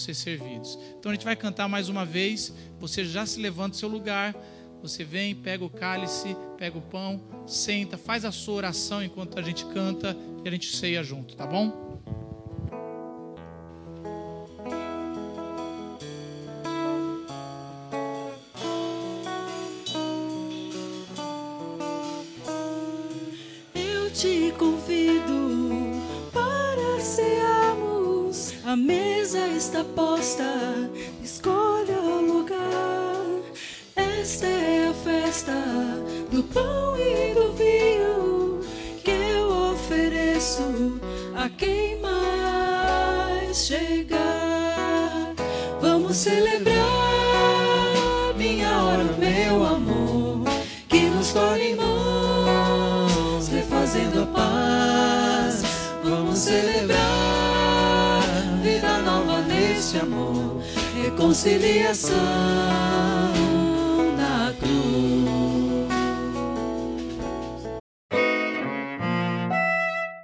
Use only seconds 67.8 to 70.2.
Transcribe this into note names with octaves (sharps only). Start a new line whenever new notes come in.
A3 C4 D#4 F#4 B4
C#3
A#2 F3 A#3
E5 F#5